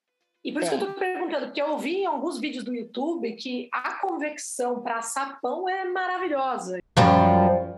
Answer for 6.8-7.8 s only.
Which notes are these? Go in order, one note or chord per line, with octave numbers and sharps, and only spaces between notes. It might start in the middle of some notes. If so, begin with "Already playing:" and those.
F#2 F3 G3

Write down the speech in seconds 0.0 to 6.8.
E por isso que eu tô perguntando, porque eu ouvi em alguns vídeos do YouTube que a convecção para assar pão é maravilhosa.